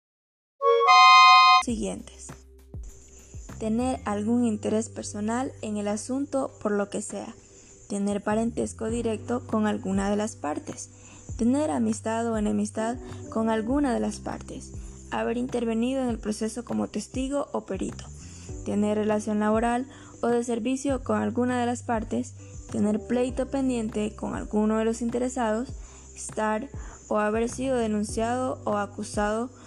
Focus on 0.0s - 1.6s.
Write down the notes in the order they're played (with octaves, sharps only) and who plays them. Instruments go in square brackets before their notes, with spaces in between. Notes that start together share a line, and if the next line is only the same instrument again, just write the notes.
[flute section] A#4 C#5 C#6
[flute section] F#5 [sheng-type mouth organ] C6 D#6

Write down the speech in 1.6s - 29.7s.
siguientes. Tener algún interés personal en el asunto por lo que sea. Tener parentesco directo con alguna de las partes tener amistad o enemistad con alguna de las partes, haber intervenido en el proceso como testigo o perito, tener relación laboral o de servicio con alguna de las partes, tener pleito pendiente con alguno de los interesados, estar o haber sido denunciado o acusado